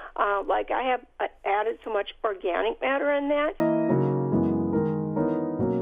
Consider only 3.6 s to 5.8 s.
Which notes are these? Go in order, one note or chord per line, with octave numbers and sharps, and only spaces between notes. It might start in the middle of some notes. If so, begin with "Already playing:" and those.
Already playing: E3 A#3 E4 A#4 D#5
C#3 F#3 A#3 D#4
F#2 E3 G#3 B3
D#3 G#3 D#4 A#4
E3 B3 D#4 A#4 C#5
B2 F#3 A#3 C#4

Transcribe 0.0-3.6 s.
uh, like I have uh, added so much organic matter in that.